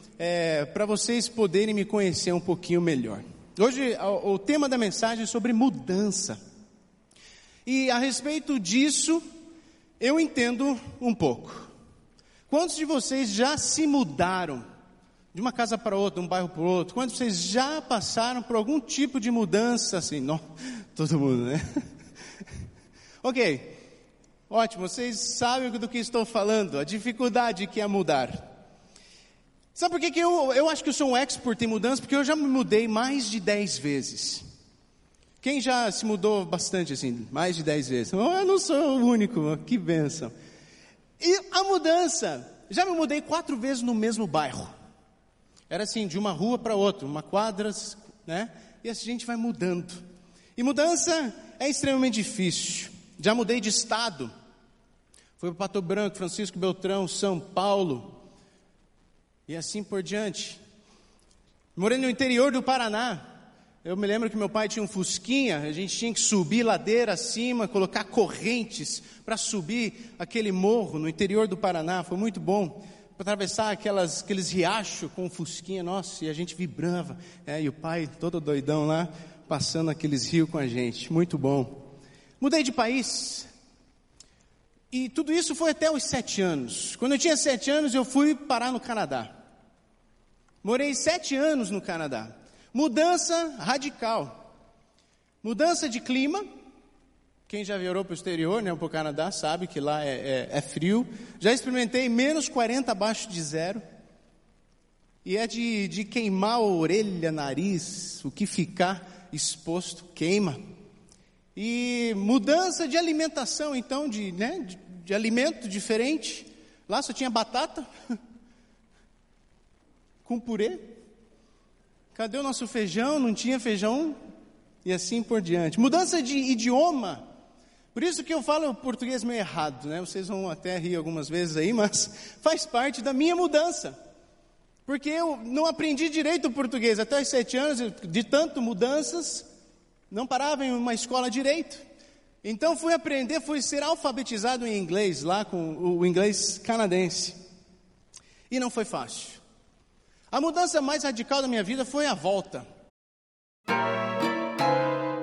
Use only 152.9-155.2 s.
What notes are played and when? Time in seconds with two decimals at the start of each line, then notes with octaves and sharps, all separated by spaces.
153.68 A#2 G3 A#4 C#5 E5
154.20 A#3 E4 D5
154.59 C#3 D#4 B4 C5 E5 G#5